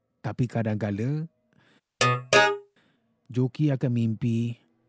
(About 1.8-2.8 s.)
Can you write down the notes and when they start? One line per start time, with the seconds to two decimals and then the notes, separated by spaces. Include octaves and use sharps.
2.01 B2
2.33 G#3 D#4 G#4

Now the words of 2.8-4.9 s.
Joki akan mimpi